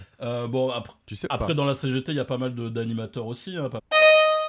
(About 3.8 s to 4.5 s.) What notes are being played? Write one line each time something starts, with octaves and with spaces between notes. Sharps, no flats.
D#5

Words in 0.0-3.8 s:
euh, bon, après. tu sais Après, dans la CGT, il y a pas mal d'animateurs aussi, hein, pas